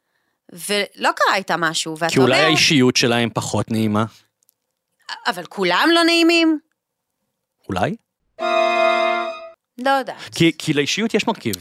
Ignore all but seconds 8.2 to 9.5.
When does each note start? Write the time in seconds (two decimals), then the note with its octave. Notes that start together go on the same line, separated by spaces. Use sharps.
8.41 A#3 F4 E5 D#6